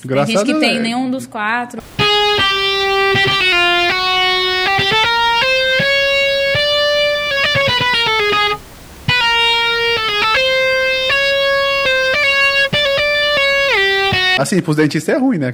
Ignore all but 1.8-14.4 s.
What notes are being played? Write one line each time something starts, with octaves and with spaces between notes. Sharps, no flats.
G#4
G4
G4
G4
F#4
F4
F#4
G4
G4
A4
A#4
C5
C#5
D5
C#5
D5
C#5
B4
B4
A#4
A4
G#4
G#4
B4
A#4
A4
G#4
A4
C5
C#5
C5
D5
C#5
D5
C#5
D5
C#5
G4
F#4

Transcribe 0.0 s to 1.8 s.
Graças tem gente que tem é. nenhum dos quatro.